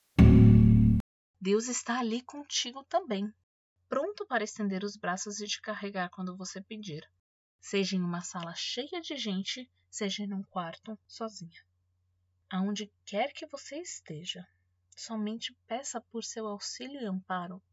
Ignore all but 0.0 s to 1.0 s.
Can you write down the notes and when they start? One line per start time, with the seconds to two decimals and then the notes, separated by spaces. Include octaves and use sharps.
0.19 D1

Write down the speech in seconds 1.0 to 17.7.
Deus está ali contigo também, pronto para estender os braços e te carregar quando você pedir, seja em uma sala cheia de gente, seja em um quarto sozinha aonde quer que você esteja. Somente peça por seu auxílio e amparo